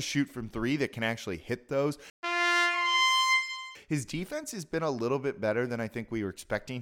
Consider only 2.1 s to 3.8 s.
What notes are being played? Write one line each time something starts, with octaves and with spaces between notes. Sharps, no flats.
F4
C6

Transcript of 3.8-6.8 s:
His defense has been a little bit better than I think we were expecting.